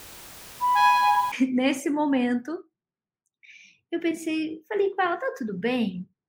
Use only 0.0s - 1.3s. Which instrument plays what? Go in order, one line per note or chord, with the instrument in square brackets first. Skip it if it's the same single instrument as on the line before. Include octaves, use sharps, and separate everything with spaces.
[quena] B5
[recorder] G#5